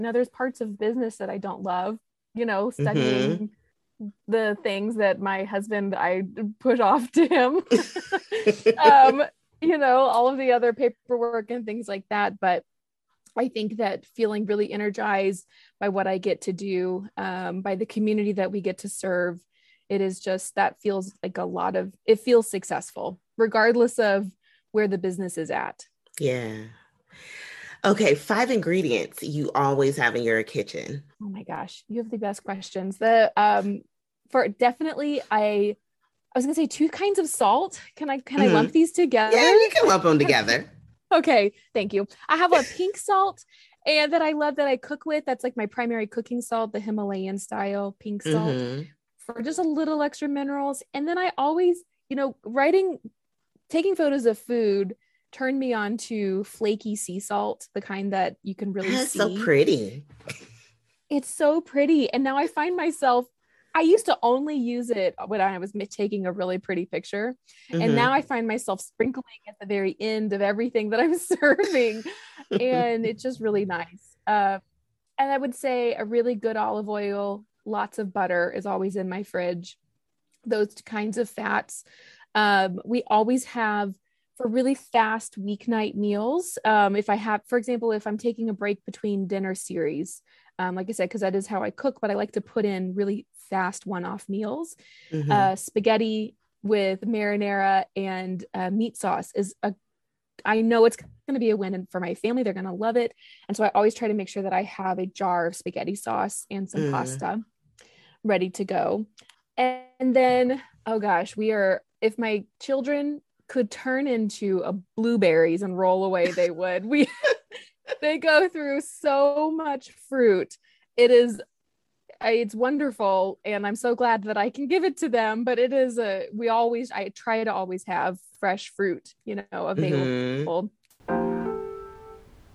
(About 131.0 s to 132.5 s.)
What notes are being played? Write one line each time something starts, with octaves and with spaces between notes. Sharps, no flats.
D#2 F3 A#3 G4 C5 A5
G4 A4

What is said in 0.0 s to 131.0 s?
Now, there's parts of business that I don't love, you know, studying mm-hmm. The things that my husband, I push off to him. um, you know, all of the other paperwork and things like that. But I think that feeling really energized by what I get to do, um, by the community that we get to serve, it is just that feels like a lot of it feels successful, regardless of where the business is at. Yeah. Okay, five ingredients you always have in your kitchen. Oh my gosh, you have the best questions. The um for definitely I I was gonna say two kinds of salt. Can I can mm-hmm. I lump these together? Yeah, you can lump them together. okay, thank you. I have a pink salt and that I love that I cook with. That's like my primary cooking salt, the Himalayan style pink salt mm-hmm. for just a little extra minerals. And then I always, you know, writing, taking photos of food turned me on to flaky sea salt, the kind that you can really That's see. so pretty. It's so pretty. And now I find myself I used to only use it when I was taking a really pretty picture. Mm-hmm. And now I find myself sprinkling at the very end of everything that I'm serving. and it's just really nice. Uh, and I would say a really good olive oil, lots of butter is always in my fridge. Those kinds of fats. Um, we always have for really fast weeknight meals. Um, if I have, for example, if I'm taking a break between dinner series, um, like I said, because that is how I cook, but I like to put in really fast one off meals. Mm-hmm. Uh, spaghetti with marinara and uh, meat sauce is a I know it's going to be a win for my family. They're going to love it. And so I always try to make sure that I have a jar of spaghetti sauce and some mm. pasta ready to go. And then, oh gosh, we are, if my children could turn into a blueberries and roll away they would we they go through so much fruit it is it's wonderful and i'm so glad that i can give it to them but it is a we always i try to always have fresh fruit you know available mm-hmm.